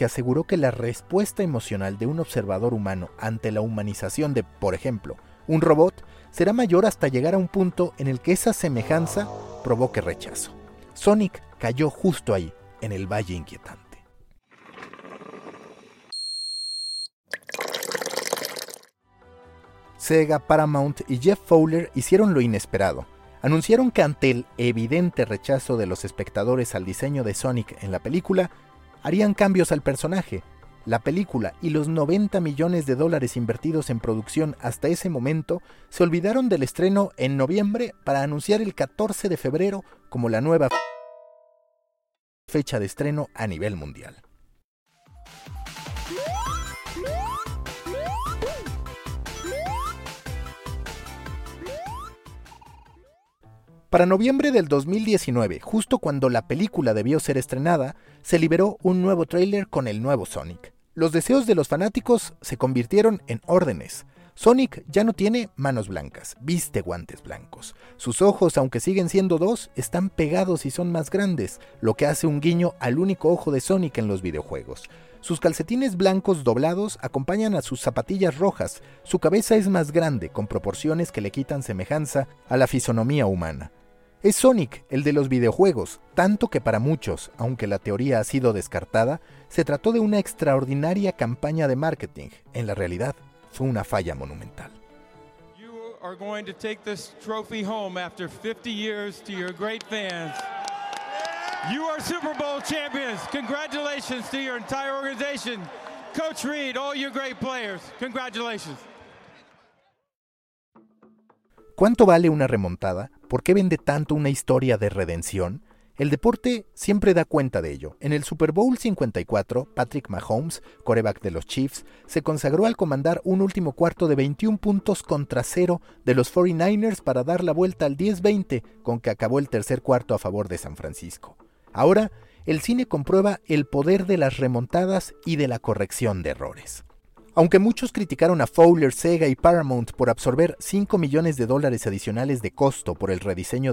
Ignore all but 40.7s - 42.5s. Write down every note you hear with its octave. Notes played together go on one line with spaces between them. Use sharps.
B4 D#5 E5 A#5